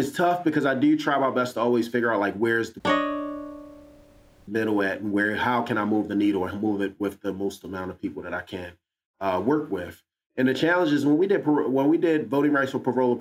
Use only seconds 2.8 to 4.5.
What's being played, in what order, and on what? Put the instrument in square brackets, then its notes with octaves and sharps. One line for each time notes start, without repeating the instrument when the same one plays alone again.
[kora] D4 C#5 D#5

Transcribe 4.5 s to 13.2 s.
middle at and where how can I move the needle and move it with the most amount of people that I can uh, work with. And the challenge is when we did when we did voting rights for parole and